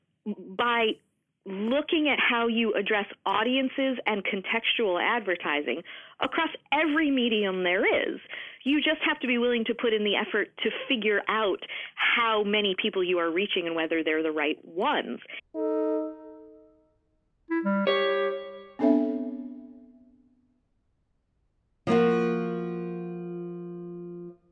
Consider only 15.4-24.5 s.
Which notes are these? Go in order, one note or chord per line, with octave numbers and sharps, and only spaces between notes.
D#4 A4
E4
G3
G4 C#5
B3 C4 D4 A4 C#5 E5
F3 A#3 F4 F#4